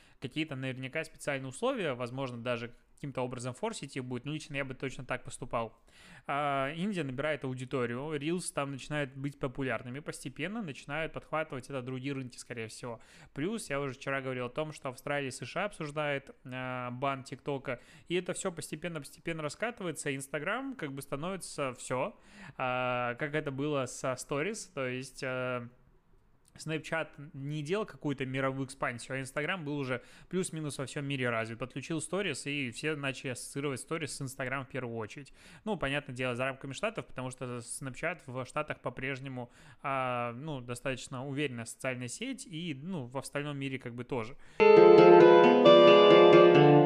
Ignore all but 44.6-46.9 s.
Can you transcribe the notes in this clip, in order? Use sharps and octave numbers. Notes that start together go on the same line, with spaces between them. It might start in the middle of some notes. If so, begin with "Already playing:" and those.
Already playing: G#3 A4
F3
F3
A4
F3 B4
B3
F3 D5
G#3
F3
F3
D3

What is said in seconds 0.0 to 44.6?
какие-то наверняка специальные условия, возможно, даже каким-то образом форсить их будет, но лично я бы точно так поступал. А, Индия набирает аудиторию, Reels там начинают быть популярными, постепенно начинают подхватывать это другие рынки, скорее всего. Плюс, я уже вчера говорил о том, что Австралия и США обсуждает а, бан ТикТока, и это все постепенно-постепенно раскатывается, Инстаграм как бы становится все, а, как это было со Stories, то есть... А, Snapchat не делал какую-то мировую экспансию, а Instagram был уже плюс-минус во всем мире развит. Подключил сторис, и все начали ассоциировать сторис с Instagram в первую очередь. Ну, понятное дело, за рамками штатов, потому что Snapchat в штатах по-прежнему, а, ну, достаточно уверенная социальная сеть, и, ну, в остальном мире как бы тоже.